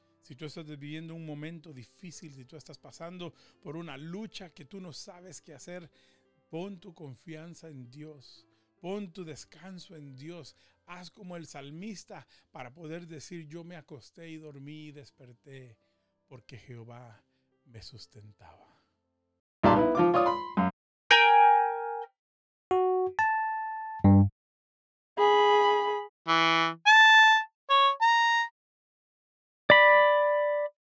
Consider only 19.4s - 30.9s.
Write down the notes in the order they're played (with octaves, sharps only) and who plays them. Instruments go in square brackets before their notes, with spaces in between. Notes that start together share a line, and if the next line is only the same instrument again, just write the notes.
[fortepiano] B1 A#2 G3 D5 A5 C6
B3 E4
F3 F4 D6
F4 C#5 D5 D#6
B5 C6
F#2 F5
[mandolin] A#4 G5 G#5 G6
[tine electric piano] F#4
A5
G2
[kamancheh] G#4 B5
[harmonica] E3
A5
C#5
A#5
[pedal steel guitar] D5 B5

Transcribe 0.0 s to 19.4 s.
si tú estás viviendo un momento difícil, si tú estás pasando por una lucha que tú no sabes qué hacer, pon tu confianza en Dios. Pon tu descanso en Dios. Haz como el salmista para poder decir, yo me acosté y dormí y desperté porque Jehová me sustentaba.